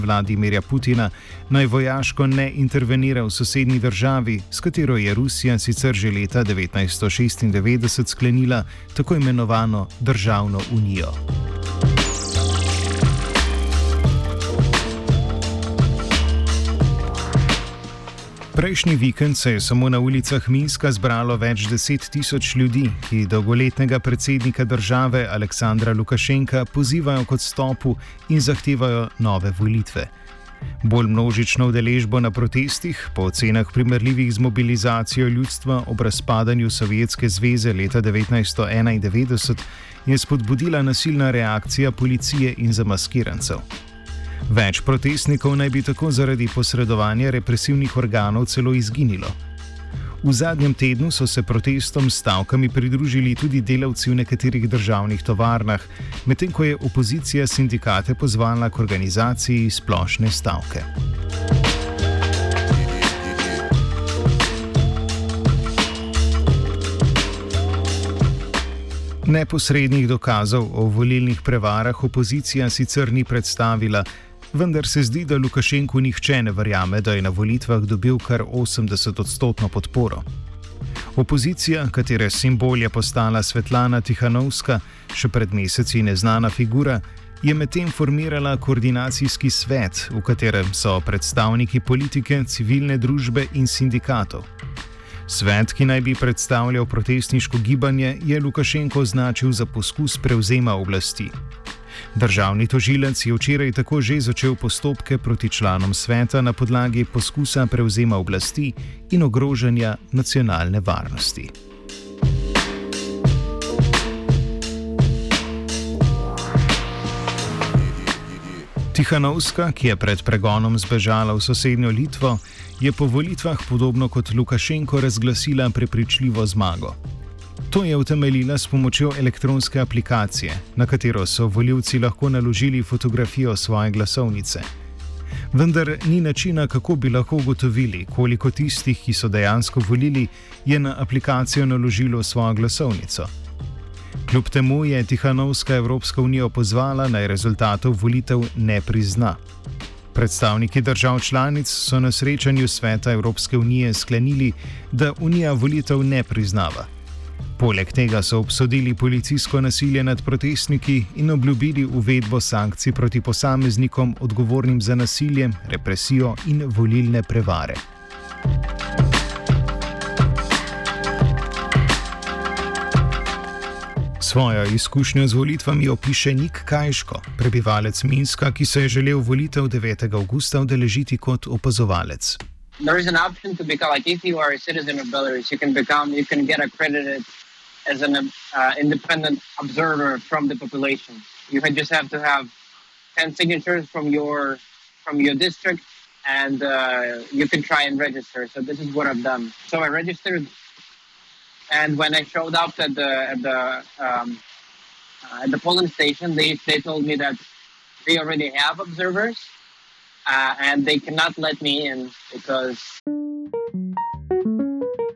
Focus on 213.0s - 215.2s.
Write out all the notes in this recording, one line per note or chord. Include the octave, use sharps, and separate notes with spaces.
D4
A#4
F#3
A#5
D2
F#4
A3
C#4
B4
A#4